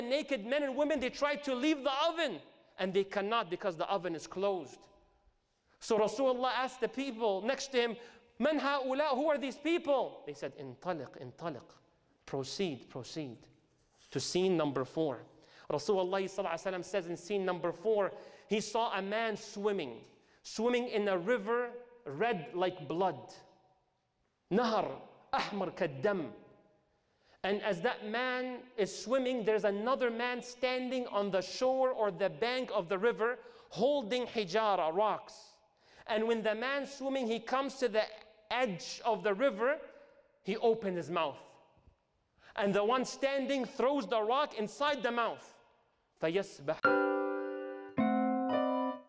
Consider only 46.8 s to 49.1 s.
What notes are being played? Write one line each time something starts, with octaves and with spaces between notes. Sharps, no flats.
D4 G4 B4 C5 F6
A3 C4 F#5
D5 D#5 B5